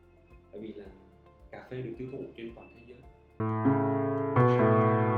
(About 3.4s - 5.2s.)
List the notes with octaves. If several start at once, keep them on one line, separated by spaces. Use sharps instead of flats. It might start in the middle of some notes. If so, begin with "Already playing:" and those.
Already playing: A2
C#3
B2
A2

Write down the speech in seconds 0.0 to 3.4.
Bởi vì là cà phê được tiêu thụ trên toàn thế giới